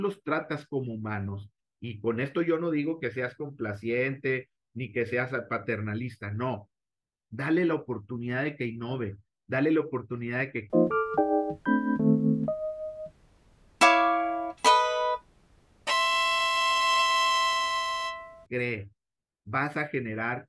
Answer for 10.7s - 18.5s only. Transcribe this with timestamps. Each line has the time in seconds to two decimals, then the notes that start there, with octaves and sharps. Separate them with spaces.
10.73 F3 A#3 D#4 F4 C5 D#5
10.90 A4 D6 F6
11.18 D#4 G#4 D5 G5
11.66 A3 C4 D4 B5 G6
11.99 D#3 A3 C4
12.48 D#5
13.81 E4 C#5 F5 D6
14.64 A4 B4 D#5 B5
15.87 E5 C6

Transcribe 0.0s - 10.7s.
los tratas como humanos, y con esto yo no digo que seas complaciente ni que seas paternalista, no. Dale la oportunidad de que innove, dale la oportunidad de que